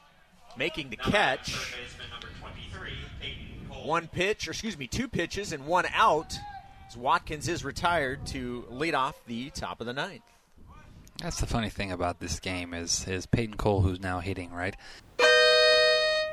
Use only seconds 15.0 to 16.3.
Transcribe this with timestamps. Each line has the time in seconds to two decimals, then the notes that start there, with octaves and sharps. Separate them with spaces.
15.19 B4 D#5 G6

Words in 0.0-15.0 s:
making the catch. One pitch, or excuse me, two pitches and one out. As Watkins is retired to lead off the top of the ninth. That's the funny thing about this game is is Peyton Cole, who's now hitting, right,